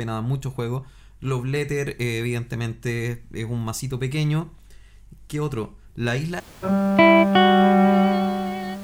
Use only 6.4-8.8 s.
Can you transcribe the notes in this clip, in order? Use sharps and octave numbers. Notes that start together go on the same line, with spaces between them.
G3
E4
F#4